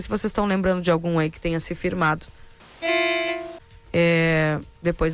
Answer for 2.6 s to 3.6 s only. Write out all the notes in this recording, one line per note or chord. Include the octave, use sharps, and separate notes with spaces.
E4 F4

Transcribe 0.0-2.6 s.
se vocês estão lembrando de algum aí que tenha se firmado